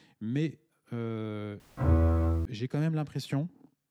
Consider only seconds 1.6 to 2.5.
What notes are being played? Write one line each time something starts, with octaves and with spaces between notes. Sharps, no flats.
E2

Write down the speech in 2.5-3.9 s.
j'ai quand même l'impression,